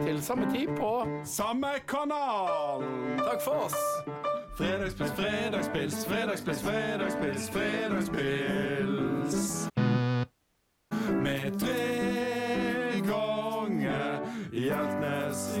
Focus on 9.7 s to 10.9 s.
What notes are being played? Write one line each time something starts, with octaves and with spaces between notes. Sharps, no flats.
B2 D3 G#3 D4 F4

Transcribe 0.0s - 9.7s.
til samme tid på Samme kanal! Takk for oss. Fredagspils, fredagspils, fredagspils, fredagspils, fredagspils.